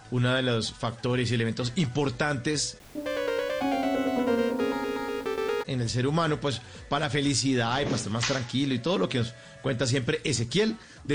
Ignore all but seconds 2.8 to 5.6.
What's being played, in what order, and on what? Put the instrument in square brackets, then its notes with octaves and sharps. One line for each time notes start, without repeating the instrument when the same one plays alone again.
[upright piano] D4
[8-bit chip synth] C5 D5
B4 C#5
A#4 C5
B4 C#5
C5 D5
[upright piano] C#4 [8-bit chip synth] F#5 G#5
[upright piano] C4 [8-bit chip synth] F5 G5
[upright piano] C#4 [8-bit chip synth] E5 F#5
[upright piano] C4
C4
B3
[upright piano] A#3 [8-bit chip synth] A#4 C5
[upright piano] B3 [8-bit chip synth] A#4 C5
[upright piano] C4
[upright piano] C#4 [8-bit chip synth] G#4 A#4
[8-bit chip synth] G4 A4
G4 A4
G#4 A#4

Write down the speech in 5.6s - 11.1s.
en el ser humano, pues para felicidad y para estar más tranquilo y todo lo que nos cuenta siempre Ezequiel, de